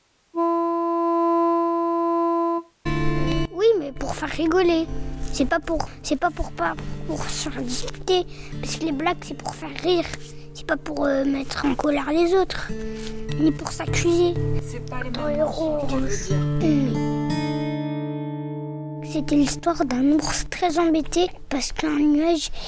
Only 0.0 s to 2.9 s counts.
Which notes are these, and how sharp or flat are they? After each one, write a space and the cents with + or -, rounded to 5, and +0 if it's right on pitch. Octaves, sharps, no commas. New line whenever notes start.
E4 +40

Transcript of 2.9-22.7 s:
Oui, mais pour faire rigoler. C'est pas pour, c'est pas pour pas pour se disputer. Parce que les blagues, c'est pour faire rire. C'est pas pour euh, mettre en colère les autres, ni pour s'accuser. C'est pas les dire. C'était l'histoire d'un ours très embêté parce qu'un nuage